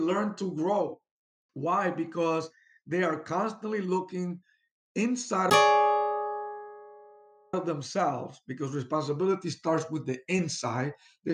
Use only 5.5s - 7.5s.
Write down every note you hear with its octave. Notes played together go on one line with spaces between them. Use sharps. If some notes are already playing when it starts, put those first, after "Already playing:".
G#4 C#5 D5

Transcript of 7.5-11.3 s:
of themselves because responsibility starts with the inside. They